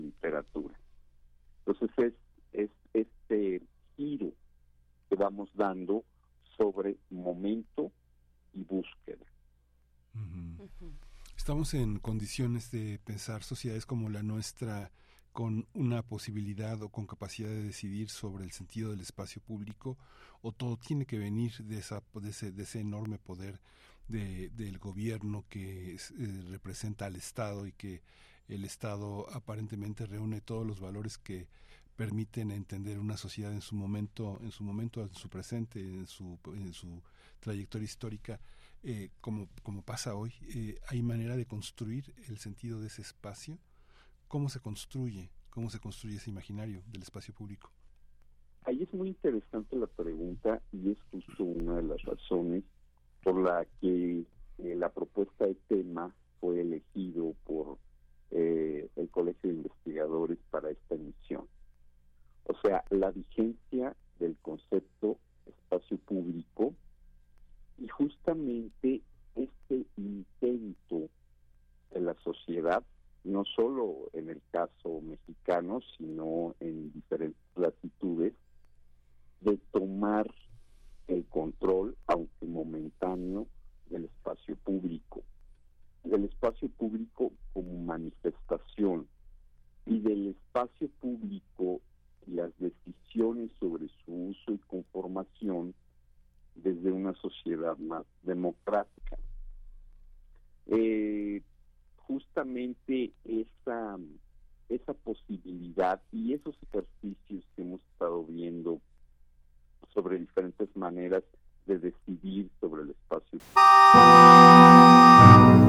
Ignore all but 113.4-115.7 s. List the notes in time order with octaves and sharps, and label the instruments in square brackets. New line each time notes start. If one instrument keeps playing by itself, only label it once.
[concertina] G4 A#5 D#6
[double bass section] F3 B3
B1 G#2 B2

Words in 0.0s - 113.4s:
literatura. Entonces es, es este giro que vamos dando sobre momento y búsqueda. Estamos en condiciones de pensar sociedades como la nuestra con una posibilidad o con capacidad de decidir sobre el sentido del espacio público o todo tiene que venir de, esa, de, ese, enorme poder de, del gobierno que eh, representa al Estado y que el Estado aparentemente reúne todos los valores que permiten entender una sociedad en su momento, en su momento, en su presente, en su, en su trayectoria histórica, eh, como, como pasa hoy. Eh, ¿Hay manera de construir el sentido de ese espacio? ¿Cómo se construye? ¿Cómo se construye ese imaginario del espacio público? Ahí muy interesante la pregunta y es justo una de las razones por la que eh, la propuesta de tema fue elegido por eh, el Colegio de Investigadores para esta emisión. O sea, la vigencia del concepto espacio público y justamente este intento de la sociedad, no solo en el caso mexicano, sino en diferentes latitudes, de tomar el control, aunque momentáneo, del espacio público, del espacio público como manifestación y del espacio público y las decisiones sobre su uso y conformación desde una sociedad más democrática. Eh, justamente esa, esa posibilidad y esos ejercicios que hemos estado viendo sobre diferentes maneras de decidir sobre el espacio